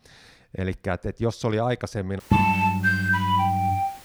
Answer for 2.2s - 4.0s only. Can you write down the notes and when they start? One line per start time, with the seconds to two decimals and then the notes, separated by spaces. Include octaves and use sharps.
2.31 G2 F#3 A5
2.84 G6
3.13 B5
3.39 G5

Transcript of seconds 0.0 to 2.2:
Eli että, jos oli aikaisemmin